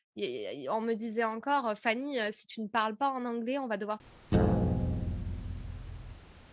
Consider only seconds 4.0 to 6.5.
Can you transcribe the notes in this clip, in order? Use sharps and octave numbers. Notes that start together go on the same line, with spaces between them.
E1 B1 F2 G#2